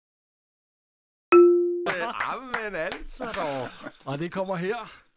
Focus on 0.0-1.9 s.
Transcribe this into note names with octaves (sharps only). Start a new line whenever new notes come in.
F4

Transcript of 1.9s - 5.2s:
Jamen altså dog. Og det kommer her.